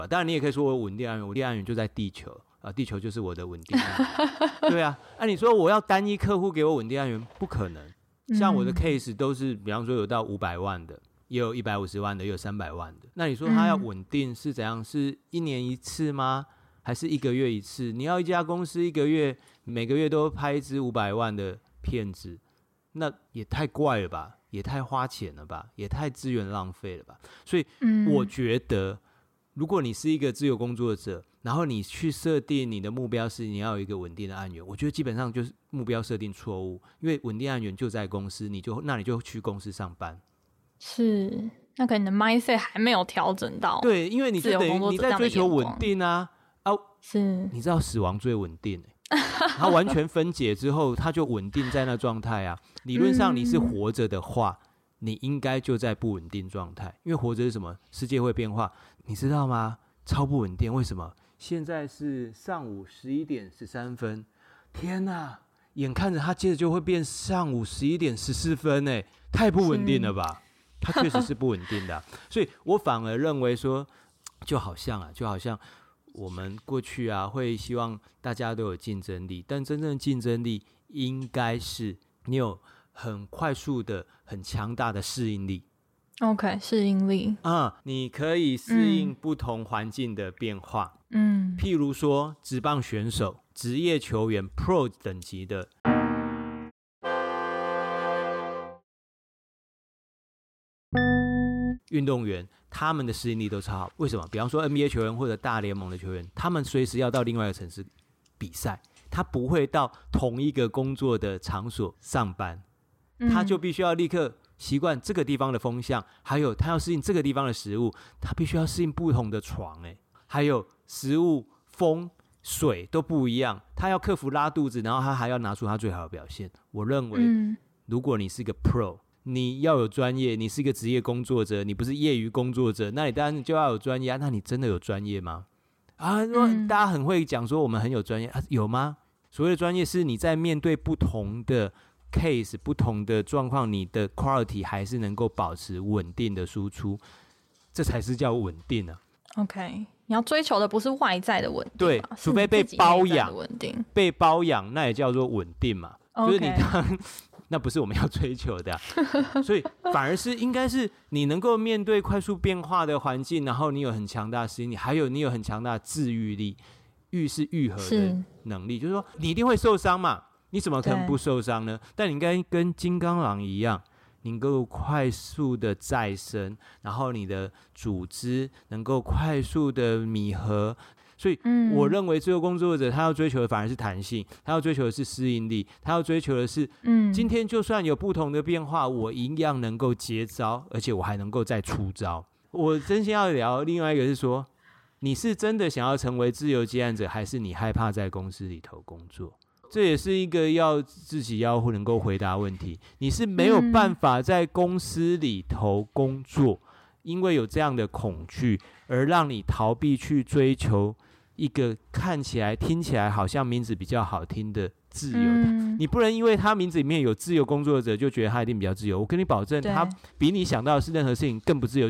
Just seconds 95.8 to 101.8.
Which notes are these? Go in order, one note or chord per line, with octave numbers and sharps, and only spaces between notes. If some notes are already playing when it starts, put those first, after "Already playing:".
D#2 B2 D#4
F2 F3 G4 B4 C5
G1 B3 A6